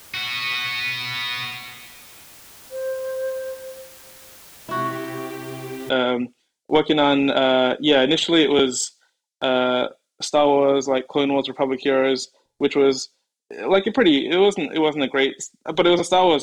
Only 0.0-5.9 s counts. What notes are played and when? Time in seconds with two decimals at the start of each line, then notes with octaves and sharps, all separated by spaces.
0.14 B3 F#4
2.71 C5
4.69 C3 E4 F#4 G4